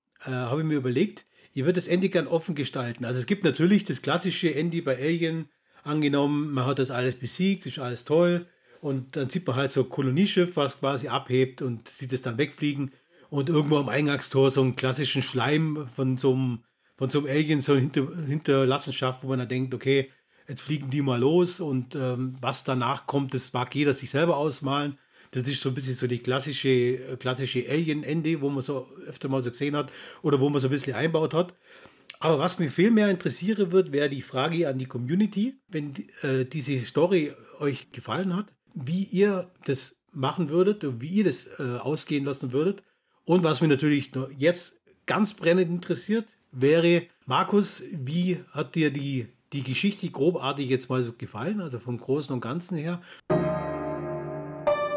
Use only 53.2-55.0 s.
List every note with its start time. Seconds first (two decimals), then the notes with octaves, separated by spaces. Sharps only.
53.30 D#2 D3 F3 D#5
54.67 D5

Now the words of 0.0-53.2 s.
äh, habe ich mir überlegt, ich würde das Ende gern offen gestalten. Also es gibt natürlich das klassische Ende bei Alien, angenommen, man hat das alles besiegt, ist alles toll. Und dann sieht man halt so ein Kolonieschiff, was quasi abhebt und sieht es dann wegfliegen. Und irgendwo am Eingangstor so einen klassischen Schleim von so einem, von so einem Alien, so eine Hinter Hinterlassenschaft, wo man dann denkt, okay, jetzt fliegen die mal los und ähm, was danach kommt, das mag jeder sich selber ausmalen. Das ist so ein bisschen so die klassische, klassische Alien-Ende, wo man so öfter mal so gesehen hat oder wo man so ein bisschen einbaut hat. Aber was mich viel mehr interessieren wird, wäre die Frage an die Community, wenn äh, diese Story euch gefallen hat, wie ihr das machen würdet und wie ihr das äh, ausgehen lassen würdet. Und was mich natürlich jetzt ganz brennend interessiert, wäre, Markus, wie hat dir die, die Geschichte grobartig jetzt mal so gefallen, also vom Großen und Ganzen her?